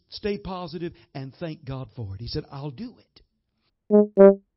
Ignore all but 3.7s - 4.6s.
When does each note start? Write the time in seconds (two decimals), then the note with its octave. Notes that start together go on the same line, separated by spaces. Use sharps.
3.91 G#3
4.19 G3